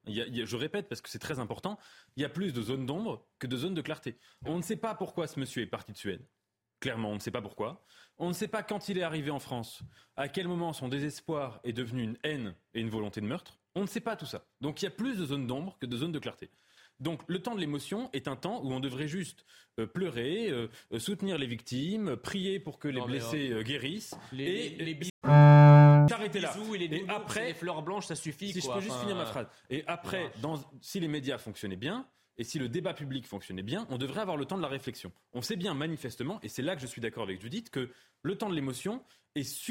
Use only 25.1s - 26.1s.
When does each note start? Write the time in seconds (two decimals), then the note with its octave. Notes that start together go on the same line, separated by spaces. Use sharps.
25.25 D3